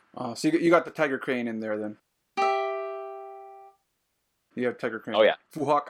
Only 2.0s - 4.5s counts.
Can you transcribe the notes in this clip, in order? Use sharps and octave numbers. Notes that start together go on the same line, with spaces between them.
G4 E5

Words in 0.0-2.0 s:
Uh, so you, got- you got the tiger crane in there then.